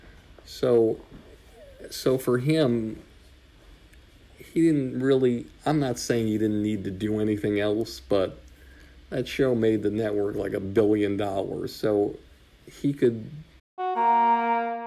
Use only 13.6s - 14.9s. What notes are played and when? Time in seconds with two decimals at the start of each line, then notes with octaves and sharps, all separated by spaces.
13.78 F#4
13.96 A#3 A#5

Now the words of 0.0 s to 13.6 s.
So, so for him, he didn't really, I'm not saying he didn't need to do anything else, but that show made the network like a billion dollars. So he could,